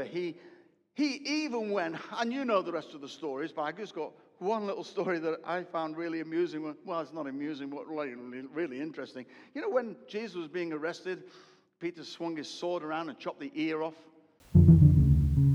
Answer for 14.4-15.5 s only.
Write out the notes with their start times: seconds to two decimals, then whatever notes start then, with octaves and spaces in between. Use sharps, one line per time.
14.54 F1 F2 D3 F3
14.68 E3
14.82 D3
14.96 D2 C#3
15.37 C#3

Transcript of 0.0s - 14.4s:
He, he even went, and you know the rest of the stories, but I just got one little story that I found really amusing. Well, it's not amusing, but really, really interesting. You know, when Jesus was being arrested, Peter swung his sword around and chopped the ear off